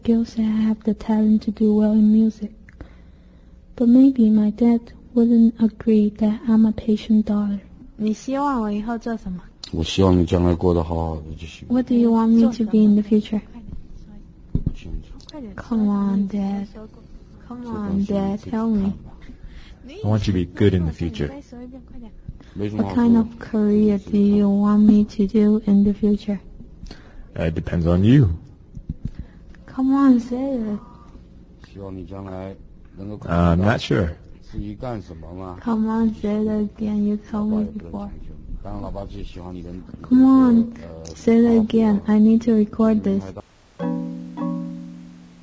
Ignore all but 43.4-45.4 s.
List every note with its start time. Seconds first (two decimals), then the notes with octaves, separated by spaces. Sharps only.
43.79 F3 B3 D4 B4
44.37 F3 B3 D4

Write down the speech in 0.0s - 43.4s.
Gill said I have the talent to do well in music. But maybe my dad wouldn't agree that I'm a patient daughter. 你希望我以后做什么？我希望你将来过得好好的就行。What do you want me to be in the future? Come on, Dad. Come on, Dad. Tell me. I want you to be good in the future. What kind of career do you want me to do in the future? Uh, it depends on you. Come on, say it. 希望你将来 能够 Uh, I'm not sure. 至于干什么嘛？Come on, say it again. You told me before. Come on, say it again. I need to record this.